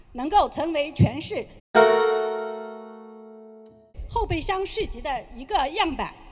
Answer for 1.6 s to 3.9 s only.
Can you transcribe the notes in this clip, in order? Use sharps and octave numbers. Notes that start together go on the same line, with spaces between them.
A3 F#4 A#4 F5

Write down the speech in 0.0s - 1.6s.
能够成为全市